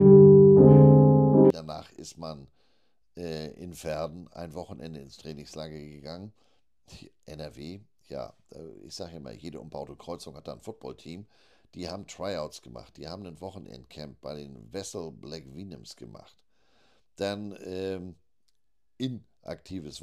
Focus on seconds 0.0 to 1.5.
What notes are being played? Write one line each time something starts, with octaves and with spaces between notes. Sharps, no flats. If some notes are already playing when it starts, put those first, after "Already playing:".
Already playing: G2 D3 G3
D3 G#3 C4
G3 C4 D#4